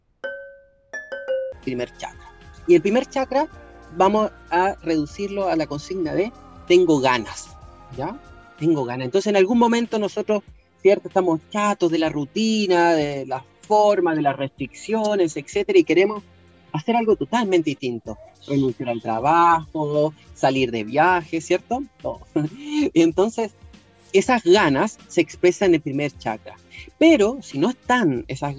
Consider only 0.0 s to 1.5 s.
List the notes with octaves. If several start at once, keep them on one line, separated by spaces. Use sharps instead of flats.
C#5
D#5
C#5
C5